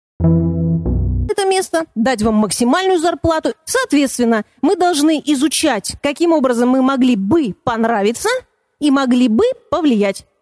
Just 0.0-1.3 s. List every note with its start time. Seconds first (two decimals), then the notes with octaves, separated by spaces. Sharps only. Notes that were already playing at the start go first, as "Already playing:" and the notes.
0.20 F2 E3
0.86 B1 F#2